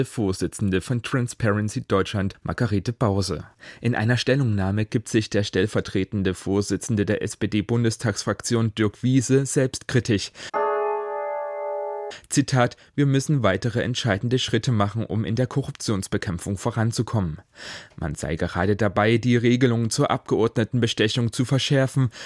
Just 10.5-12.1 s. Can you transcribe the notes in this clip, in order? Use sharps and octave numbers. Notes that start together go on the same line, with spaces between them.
A3 D4 G#4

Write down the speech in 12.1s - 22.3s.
Zitat: Wir müssen weitere entscheidende Schritte machen, um in der Korruptionsbekämpfung voranzukommen voranzukommen. Man sei gerade dabei, die Regelungen zur Abgeordnetenbestechung zu verschärfen.